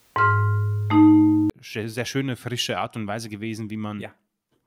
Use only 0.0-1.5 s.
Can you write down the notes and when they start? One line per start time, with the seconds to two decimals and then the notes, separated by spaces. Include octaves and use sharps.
0.16 G#2 F6
0.90 A3 D#4